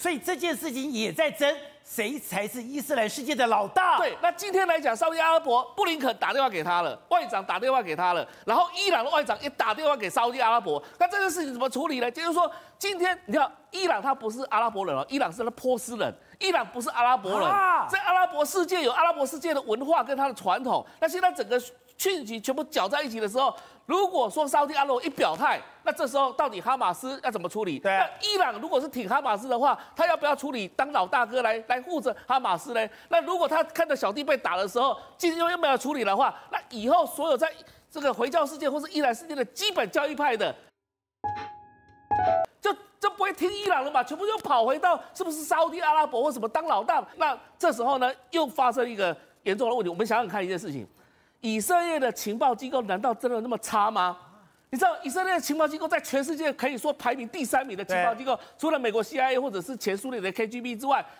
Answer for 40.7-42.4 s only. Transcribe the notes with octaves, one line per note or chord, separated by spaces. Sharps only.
G#5
G#5
F#5
E5